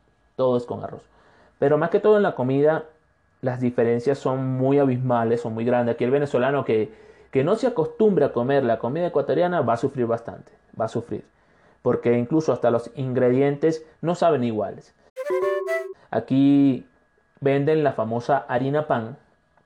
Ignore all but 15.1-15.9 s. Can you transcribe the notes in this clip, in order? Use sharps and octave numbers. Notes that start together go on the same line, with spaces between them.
C5
D5
F#4 C5
G4 D5
E5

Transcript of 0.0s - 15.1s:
Todo es con arroz. Pero más que todo en la comida, las diferencias son muy abismales, son muy grandes. Aquí el venezolano que, que no se acostumbre a comer la comida ecuatoriana va a sufrir bastante, va a sufrir. Porque incluso hasta los ingredientes no saben iguales.